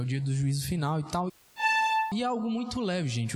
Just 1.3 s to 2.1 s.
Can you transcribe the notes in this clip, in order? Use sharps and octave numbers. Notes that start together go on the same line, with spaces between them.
A5